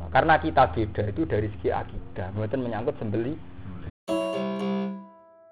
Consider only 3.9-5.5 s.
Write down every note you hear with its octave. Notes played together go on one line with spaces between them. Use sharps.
F#3 E4
C2
C2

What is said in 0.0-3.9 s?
Karena kita beda itu dari segi akidah, mboten menyangkut sembeli.